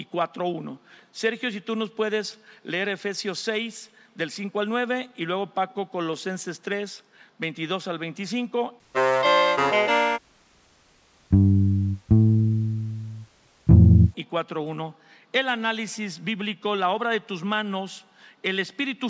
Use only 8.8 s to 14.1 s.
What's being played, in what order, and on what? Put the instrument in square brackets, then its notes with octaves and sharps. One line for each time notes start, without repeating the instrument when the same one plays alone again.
[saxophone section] C3
F3 D4 C5
F2 C#3
B2 G#3
A#3 D4
[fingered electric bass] G2
A2
F2 A2 E3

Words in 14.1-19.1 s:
y 4, 1. El análisis bíblico, la obra de tus manos, el Espíritu